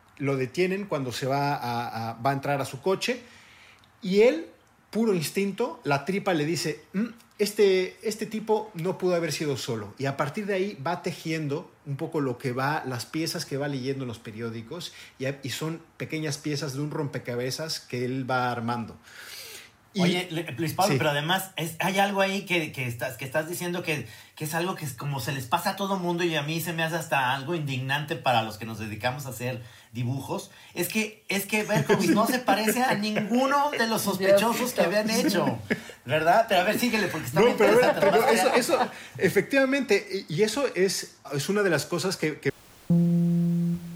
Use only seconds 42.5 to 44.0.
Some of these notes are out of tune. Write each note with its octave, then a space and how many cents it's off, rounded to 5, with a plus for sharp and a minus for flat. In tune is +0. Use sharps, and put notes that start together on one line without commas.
F3 -35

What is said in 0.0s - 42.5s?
lo detienen cuando se va a, va a entrar a su coche Y él, puro instinto, la tripa le dice, "Mm, este, este tipo no pudo haber sido solo. Y a partir de ahí va tejiendo un poco lo que va, las piezas que va leyendo en los periódicos, y, y son pequeñas piezas de un rompecabezas que él va armando. Y- Oye, Luis Pablo, Sí. pero además es- hay algo ahí que, que estás, que estás diciendo que, que es algo que es como se les pasa a todo mundo y a mí se me hace hasta algo indignante para los que nos dedicamos a hacer dibujos. Es que, es que Berkowitz no se parece a ninguno de los sospechosos que habían hecho. ¿Verdad? Pero a ver, síguele porque está muy No, pero, interesante. pero eso, eso, efectivamente, y y eso es, es una de las cosas que, que